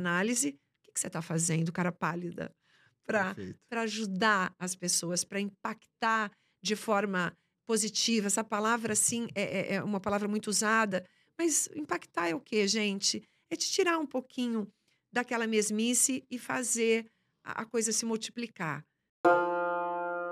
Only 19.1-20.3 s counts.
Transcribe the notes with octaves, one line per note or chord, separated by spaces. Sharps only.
F3